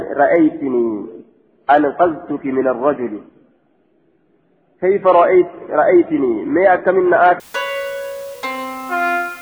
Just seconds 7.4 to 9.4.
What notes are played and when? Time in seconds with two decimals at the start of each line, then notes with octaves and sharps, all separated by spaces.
7.54 B4 C#5
8.43 C4
8.91 F4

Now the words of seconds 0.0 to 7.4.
رأيتني؟ أنقذتك من الرجل. كيف رأيت رأيتني؟ ما أكمن آك